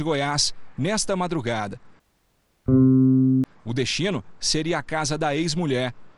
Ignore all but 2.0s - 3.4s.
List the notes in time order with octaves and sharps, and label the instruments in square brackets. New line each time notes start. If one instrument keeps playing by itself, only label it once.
[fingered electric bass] C3